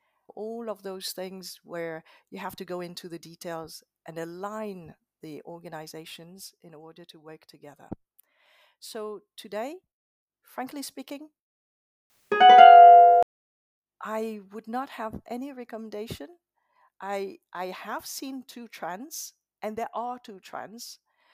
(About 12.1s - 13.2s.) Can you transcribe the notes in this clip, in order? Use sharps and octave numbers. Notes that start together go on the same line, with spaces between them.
G#4
F#5
B4
F5